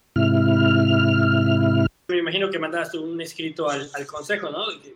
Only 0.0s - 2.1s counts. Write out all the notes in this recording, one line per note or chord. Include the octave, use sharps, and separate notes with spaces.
G#2 C3 E4 F6